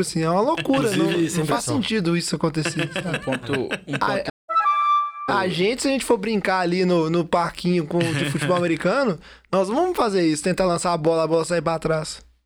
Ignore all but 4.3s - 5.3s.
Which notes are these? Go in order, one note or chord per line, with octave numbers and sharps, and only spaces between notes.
E5
E6
G#5
D6